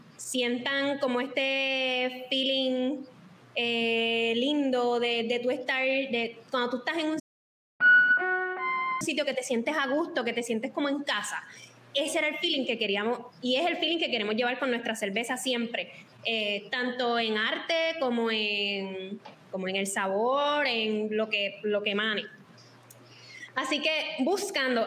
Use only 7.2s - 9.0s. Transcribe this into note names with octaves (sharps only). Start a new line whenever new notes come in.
F#6
F#4
C6